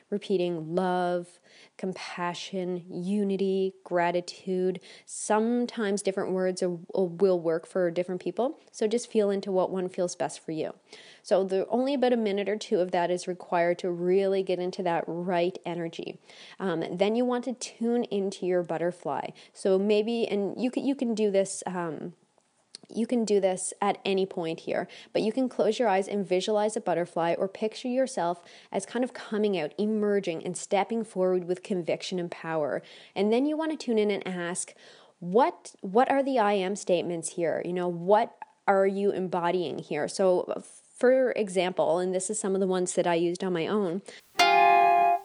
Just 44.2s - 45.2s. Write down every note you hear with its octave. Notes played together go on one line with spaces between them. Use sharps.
F4 G4 G#5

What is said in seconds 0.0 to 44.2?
repeating love, compassion, unity, gratitude. Sometimes different words will work for different people. So just feel into what one feels best for you. So the only about a minute or two of that is required to really get into that right energy. Um, then you want to tune into your butterfly. So maybe, and you can you can do this. Um, you can do this at any point here, but you can close your eyes and visualize a butterfly or picture yourself as kind of coming out, emerging, and stepping forward with conviction and power. And then you want to tune in and ask, what what are the I am statements here? You know, what are you embodying here? So for example, and this is some of the ones that I used on my own,